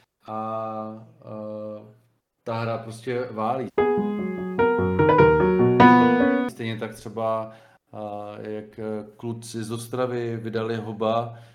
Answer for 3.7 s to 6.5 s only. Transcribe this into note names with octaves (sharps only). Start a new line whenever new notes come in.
B3 G#4
G#3
F#3
F#3
B3 A#4
F#2
D#3 A#4
B4
D#2 A#4
F#3
B2
F3 B3 B4
A#3
C#4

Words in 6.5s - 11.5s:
Stejně tak třeba uh, jak kluci z Ostravy vydali Hoba,